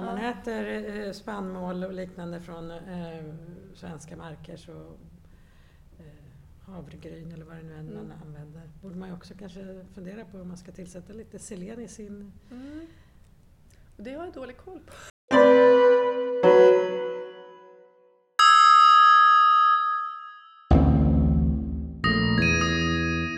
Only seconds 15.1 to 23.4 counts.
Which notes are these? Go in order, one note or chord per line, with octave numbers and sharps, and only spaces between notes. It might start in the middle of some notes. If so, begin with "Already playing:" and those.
C4 B4 D5 B5
F#3 B4
D#6 E6 G#6
A1 D2 E3 C4
A#1 A3 D#6 A#6
E2 G#6 D#7
D#6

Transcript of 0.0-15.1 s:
Om man Ja. äter eh, spannmål och liknande från eh, svenska marker så eh, havregryn eller vad det nu än man Mm. använder. Borde man ju också kanske fundera på om man ska tillsätta lite selen i sin... Mm. Det har jag dålig koll på.